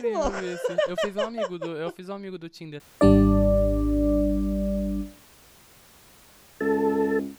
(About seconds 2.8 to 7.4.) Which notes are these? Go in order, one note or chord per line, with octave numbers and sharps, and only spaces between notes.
G#1 G3 D4 D5
C#2 A4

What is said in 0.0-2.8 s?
incrível louco. isso. Eu fiz um amigo do, eu fiz um amigo do Tinder